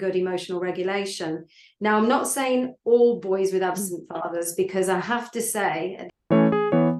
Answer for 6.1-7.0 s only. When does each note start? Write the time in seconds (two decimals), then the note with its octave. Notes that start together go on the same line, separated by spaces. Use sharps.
6.30 E3 A3 C#4 C#5
6.52 G#4
6.72 E3 B3 C#5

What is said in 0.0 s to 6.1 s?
good emotional regulation. Now, I'm not saying all boys with absent fathers, because I have to say at